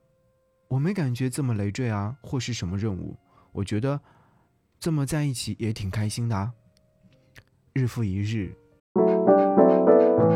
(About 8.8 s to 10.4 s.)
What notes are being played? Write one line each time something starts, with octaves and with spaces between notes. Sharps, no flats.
F#3 A3 E4 A4
G3 D4 G4 D5
F#3 C4 E4 A4 D5
B3 E4 A4 D5
A2 E3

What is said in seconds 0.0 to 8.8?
：“我没感觉这么累赘啊，或是什么任务。我觉得这么在一起也挺开心的啊。”日复一日，